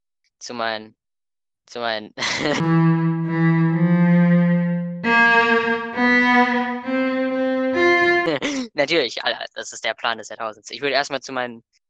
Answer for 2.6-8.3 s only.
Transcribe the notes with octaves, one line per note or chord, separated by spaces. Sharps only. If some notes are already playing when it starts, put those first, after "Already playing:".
Already playing: E3
E3
F3
A#3
B3
C4
C4
F4